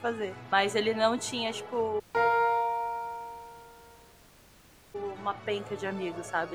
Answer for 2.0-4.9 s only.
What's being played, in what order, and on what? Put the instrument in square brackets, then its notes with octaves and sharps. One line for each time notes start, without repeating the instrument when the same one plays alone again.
[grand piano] A#4 F5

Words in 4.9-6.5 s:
uma penca de amigos, sabe?